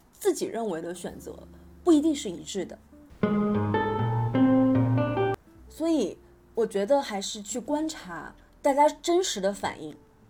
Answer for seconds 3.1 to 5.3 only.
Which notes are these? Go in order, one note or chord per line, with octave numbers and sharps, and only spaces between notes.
G#3
G#2
A4
A#2
C4
A#2
D4
G4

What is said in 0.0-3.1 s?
自己认为的选择不一定是一致的，